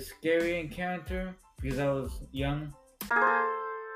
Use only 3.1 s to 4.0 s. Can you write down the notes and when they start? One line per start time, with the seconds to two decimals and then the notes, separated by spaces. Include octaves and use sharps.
3.11 A#3
3.16 G#4
3.21 C5
3.27 A4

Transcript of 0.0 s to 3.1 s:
scary encounter because I was young,